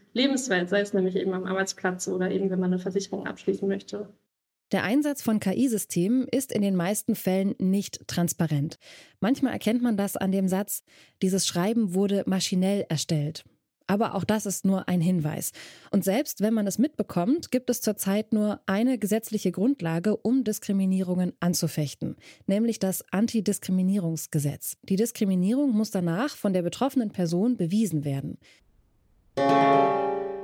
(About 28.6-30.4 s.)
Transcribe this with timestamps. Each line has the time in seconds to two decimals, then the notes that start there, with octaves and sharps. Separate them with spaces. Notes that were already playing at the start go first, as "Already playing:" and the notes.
29.37 C#3
29.49 A3
29.61 G#3
29.73 G3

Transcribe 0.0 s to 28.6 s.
Lebenswelt, sei es nämlich eben am Arbeitsplatz oder eben, wenn man eine Versicherung abschließen möchte. Der Einsatz von KI-Systemen ist in den meisten Fällen nicht transparent. Manchmal erkennt man das an dem Satz, dieses Schreiben wurde maschinell erstellt. Aber auch das ist nur ein Hinweis. Und selbst wenn man es mitbekommt, gibt es zurzeit nur eine gesetzliche Grundlage, um Diskriminierungen anzufechten, nämlich das Antidiskriminierungsgesetz. Die Diskriminierung muss danach von der betroffenen Person bewiesen werden.